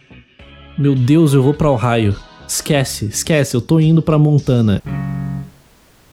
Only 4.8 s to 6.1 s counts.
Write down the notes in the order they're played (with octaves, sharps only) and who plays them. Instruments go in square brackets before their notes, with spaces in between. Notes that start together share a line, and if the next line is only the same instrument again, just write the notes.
[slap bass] C#2 C#3 F#3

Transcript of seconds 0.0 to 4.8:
Meu Deus, eu vou para Ohio. Esquece, esquece. Eu tô indo para Montana.